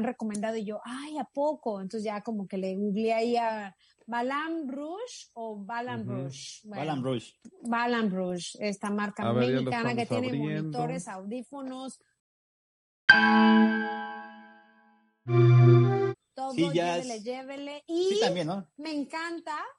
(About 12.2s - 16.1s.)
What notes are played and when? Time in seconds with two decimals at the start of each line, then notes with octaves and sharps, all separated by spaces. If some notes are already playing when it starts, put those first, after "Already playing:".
13.10 A3 E4 G#5 G6
15.25 B2 F4 D6
15.81 G4